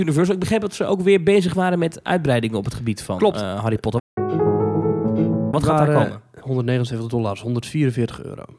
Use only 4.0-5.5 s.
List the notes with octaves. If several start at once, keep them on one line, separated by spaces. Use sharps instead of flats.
G#2 F#4
E3
G#4
G#2
G#2 A4
E3
A4
G#2
A2
E3
A2